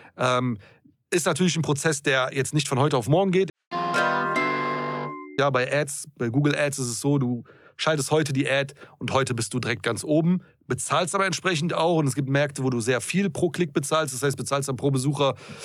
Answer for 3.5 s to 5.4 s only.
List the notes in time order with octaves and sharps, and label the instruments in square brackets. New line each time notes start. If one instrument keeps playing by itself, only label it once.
[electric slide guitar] E2 F4 [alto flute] C6
[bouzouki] D#3 G3 F4 [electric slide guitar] B3 [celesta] F6 G6
[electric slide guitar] D3 B3 [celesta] D4 F#4 C7 [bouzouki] E5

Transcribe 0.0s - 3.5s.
ähm, ist natürlich ein Prozess, der jetzt nicht von heute auf morgen geht.